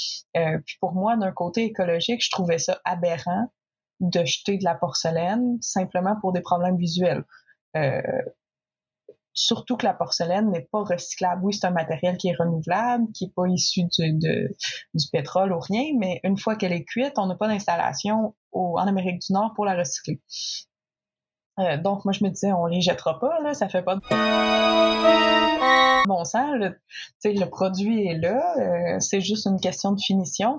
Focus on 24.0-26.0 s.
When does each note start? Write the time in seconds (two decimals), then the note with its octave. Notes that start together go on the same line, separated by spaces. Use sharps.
24.11 A3 E4 D#5 F#5 D#6
25.04 D#4 E5 A#5
25.61 C4 C#6 A#6 B6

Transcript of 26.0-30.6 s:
bon sens. Le, le produit est là, euh, c'est juste une question de finition.